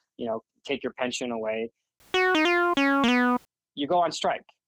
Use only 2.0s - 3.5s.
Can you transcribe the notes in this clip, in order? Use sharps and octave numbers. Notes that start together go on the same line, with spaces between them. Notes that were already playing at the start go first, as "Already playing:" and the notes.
F#4
D#4
F4
C#4
A#3
B3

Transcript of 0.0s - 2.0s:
you know take your pension away